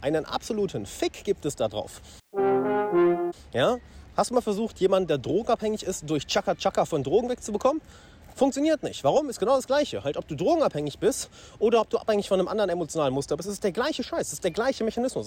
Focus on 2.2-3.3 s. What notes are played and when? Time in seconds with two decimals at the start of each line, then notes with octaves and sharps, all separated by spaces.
2.35 C3 F3 G3 G4
2.63 G#3 G#4
2.91 F3 F4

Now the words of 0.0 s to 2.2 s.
Einen absoluten Fick gibt es darauf.